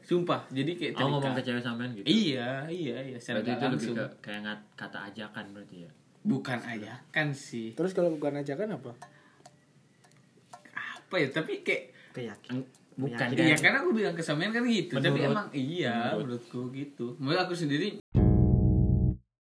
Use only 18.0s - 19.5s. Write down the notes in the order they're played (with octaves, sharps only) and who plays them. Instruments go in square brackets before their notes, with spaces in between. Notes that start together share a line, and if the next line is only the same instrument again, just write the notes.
[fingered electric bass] F1 B1 G#2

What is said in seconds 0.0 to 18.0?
Sumpah jadi kayak oh ngomong ke terikat cewek sampean gitu? Iya iya iya. Secara berarti itu nggak lebih langsung. ke kayak ngat- kata ajakan berarti ya bukan ajakan sih. Terus kalau bukan ajakan apa? apa ya? Tapi kayak keyakin bukan. Iya kan karena aku bilang kesamaan kan gitu. Tapi Menurut- emang iya menurut- menurutku gitu. Menurut aku sendiri